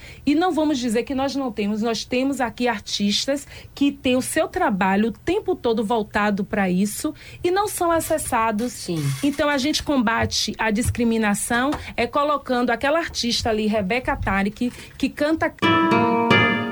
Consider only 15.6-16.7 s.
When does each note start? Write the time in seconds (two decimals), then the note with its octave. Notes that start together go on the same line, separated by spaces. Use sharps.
15.62 E4 D5
15.91 A#3
16.30 G#4 D5 F5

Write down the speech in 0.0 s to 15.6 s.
E não vamos dizer que nós não temos, nós temos aqui artistas que têm o seu trabalho o tempo todo voltado para isso e não são acessados. Sim. Então a gente combate a discriminação é colocando aquela artista ali Rebeca Tarik, que canta